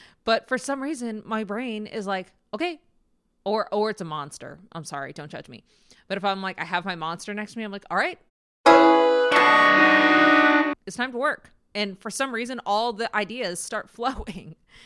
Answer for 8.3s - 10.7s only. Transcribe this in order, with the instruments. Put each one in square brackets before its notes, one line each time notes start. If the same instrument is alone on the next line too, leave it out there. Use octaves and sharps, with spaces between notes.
[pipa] C#4 E4 G#4 [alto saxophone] B4
[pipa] B2 A3 [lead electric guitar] D4 D#5 [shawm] C#6
[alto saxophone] D#4 [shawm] F#4